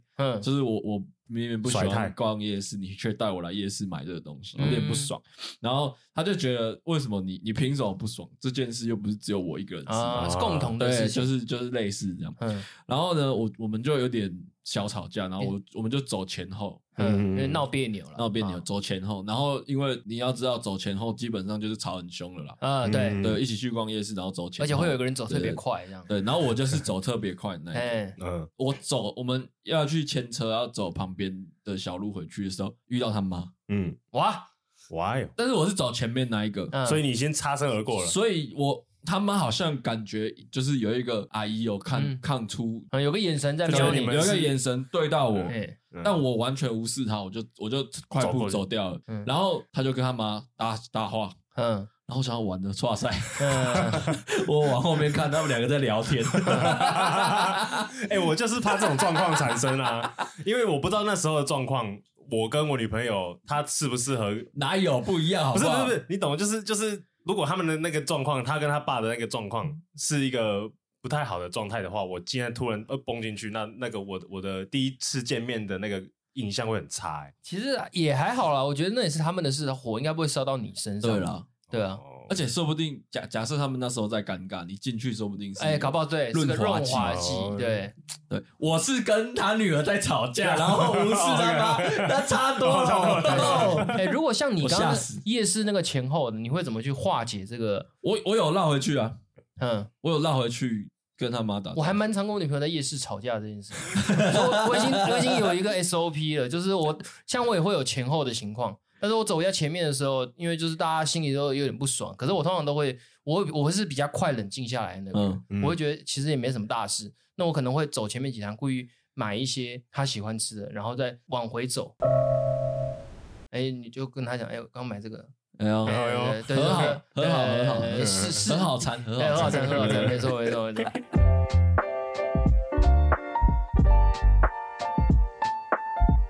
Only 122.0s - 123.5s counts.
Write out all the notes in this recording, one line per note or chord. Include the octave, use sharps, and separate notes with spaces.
C3 C#5 D#5 E5